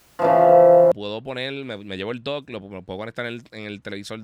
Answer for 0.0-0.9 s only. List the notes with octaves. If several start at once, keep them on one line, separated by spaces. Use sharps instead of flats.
C#3 E3 F3